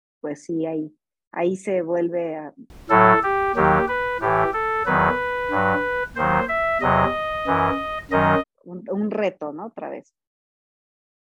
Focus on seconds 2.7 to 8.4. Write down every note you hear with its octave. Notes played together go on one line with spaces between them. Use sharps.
A2 F#3 A4
G4
D#2 D#3 F#3 G4
B4
A2 E3 G4
A4
E2 D#3 F#3 B4
G2 F#3
D#2 D#3 F#3 C5
E5
E2 C3 F#3 D#5
F#2 E3
F#2 D#3 F#3 D#5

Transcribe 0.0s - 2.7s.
pues sí, ahí, ahí se vuelve